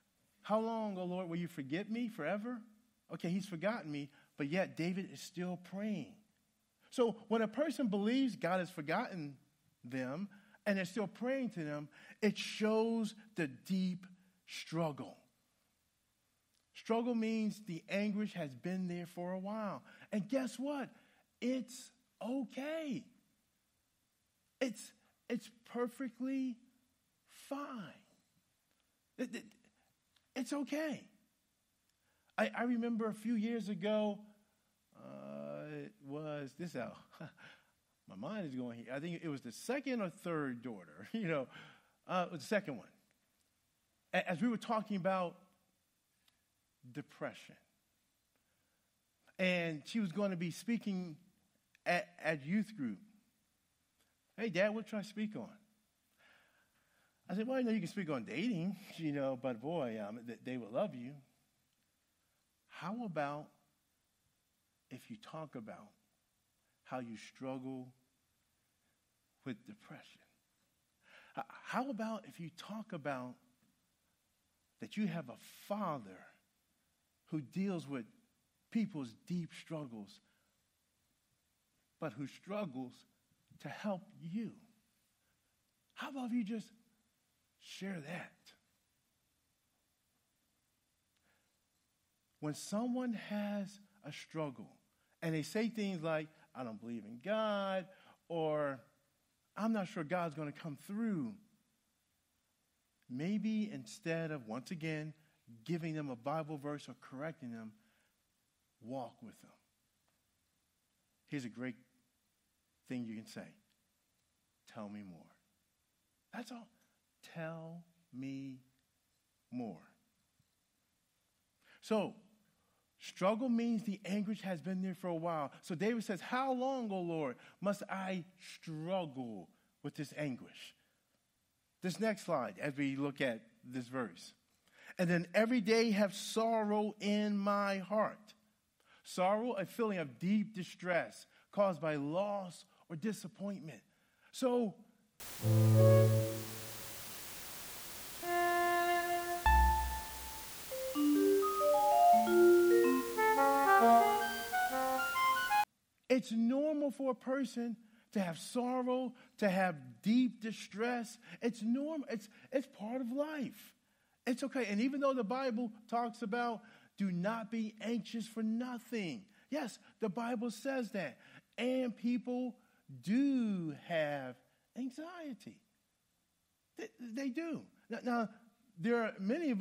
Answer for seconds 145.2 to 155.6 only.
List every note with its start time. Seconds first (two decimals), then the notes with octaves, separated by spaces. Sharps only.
145.41 A2 F3
145.74 F#4 A4 C#5
148.25 F4
149.46 B1 A5
150.71 C5
150.95 D4
151.15 G4
151.42 D#6
151.60 D5
151.74 G#5
151.92 F5
152.13 A3
152.27 F4
152.71 A#4
152.84 C4
153.17 A4
153.37 C#4
153.66 G4
153.81 A#3
153.99 G#4
154.21 G6
154.52 F#5
154.70 C4
154.98 F6
155.15 C6
155.36 F#6
155.50 G#5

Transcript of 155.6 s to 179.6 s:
it's normal for a person to have sorrow, to have deep distress. It's normal. It's, it's part of life. It's okay. And even though the Bible talks about do not be anxious for nothing. Yes, the Bible says that. And people do have anxiety. They, they do. Now, now, there are many of